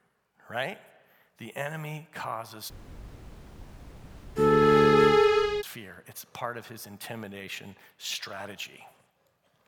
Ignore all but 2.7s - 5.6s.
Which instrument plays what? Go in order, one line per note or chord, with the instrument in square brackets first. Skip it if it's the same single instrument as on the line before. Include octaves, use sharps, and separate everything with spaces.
[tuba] D2 [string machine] G#4 [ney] A4